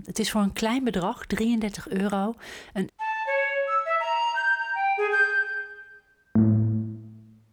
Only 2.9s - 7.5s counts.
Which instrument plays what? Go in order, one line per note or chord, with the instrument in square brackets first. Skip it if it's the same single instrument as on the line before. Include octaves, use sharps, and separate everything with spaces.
[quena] A5
C#5
E6
E5
A#5
G6
A#5
G5
G#4
G6
[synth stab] A2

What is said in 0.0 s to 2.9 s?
Het is voor een klein bedrag, 33 euro, een